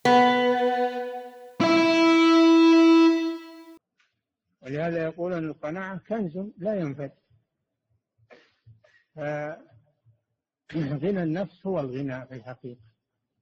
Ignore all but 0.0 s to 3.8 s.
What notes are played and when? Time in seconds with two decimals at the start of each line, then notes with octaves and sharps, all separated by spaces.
0.05 B3
1.61 E4 E5